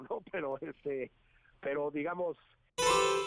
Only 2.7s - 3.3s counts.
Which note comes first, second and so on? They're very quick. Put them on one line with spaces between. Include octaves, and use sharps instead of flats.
B4 A4 C5 G4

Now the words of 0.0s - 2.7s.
¿no? Pero este, pero digamos,